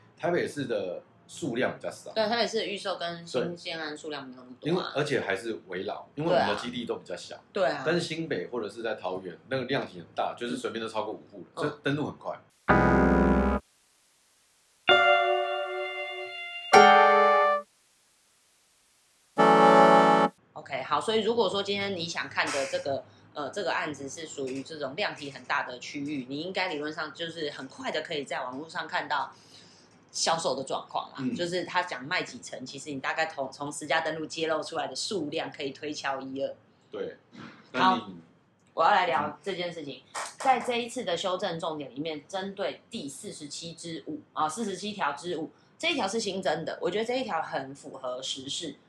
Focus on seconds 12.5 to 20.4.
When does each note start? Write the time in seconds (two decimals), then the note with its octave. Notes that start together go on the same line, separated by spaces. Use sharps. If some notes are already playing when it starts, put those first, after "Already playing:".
12.69 C2 F2 G3 G#3 B3
14.89 F#4 D5 F5
16.73 G#3 G#4 A4 D5 F#5 G5 F6
19.38 E3 F#3 A3 C#4 A4 D5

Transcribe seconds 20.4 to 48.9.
，OK，好，所以如果说今天你想看的这个呃这个案子是属于这种量体很大的区域，你应该理论上就是很快的可以在网络上看到。销售的状况啦，嗯就是他讲卖几成，其实你大概从从实价登录揭露出来的数量可以推敲一二。对，好我要来聊这件事情，在这一次的修正重点里面，针对第四十七之五啊，四十七条之五这一条是新增的，我觉得这一条很符合时事。